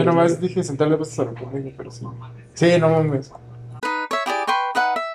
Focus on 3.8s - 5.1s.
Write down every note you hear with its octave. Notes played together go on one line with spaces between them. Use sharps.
D#4 B4
C#5 E5
E4 G4 G#4 D5
B4 G5 C6 C#6
D#4 B4 E5 F#5
E5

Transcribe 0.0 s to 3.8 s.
nomás dije Central de Abastos a lo pero sí. Sí, no mames.